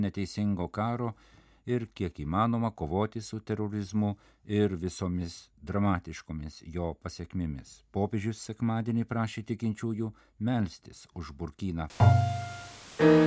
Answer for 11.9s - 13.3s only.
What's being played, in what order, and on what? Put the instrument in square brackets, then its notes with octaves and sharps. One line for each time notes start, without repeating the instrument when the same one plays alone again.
[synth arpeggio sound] G2 B2 A3 [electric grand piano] F5
[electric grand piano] D#2 E3 D#4 [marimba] A#4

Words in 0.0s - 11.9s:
neteisingo karo ir kiek įmanoma kovoti su terorizmu ir visomis dramatiškomis jo pasiekmėmis. Popiežius sekmadienį prašė tikinčiųjų melstis už Burkina